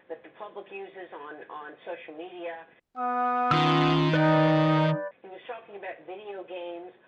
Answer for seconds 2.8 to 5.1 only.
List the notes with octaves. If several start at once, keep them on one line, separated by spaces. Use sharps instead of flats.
B3 F#5 D#6
D#3 C#4 F4 E6
D#4 B4 D5 G5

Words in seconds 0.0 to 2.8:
that the public uses on on social media.